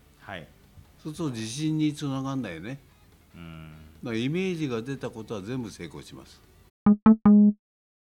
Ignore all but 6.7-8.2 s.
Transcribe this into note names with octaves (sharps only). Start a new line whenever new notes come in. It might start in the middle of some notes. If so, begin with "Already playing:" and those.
G#3
A3
G#3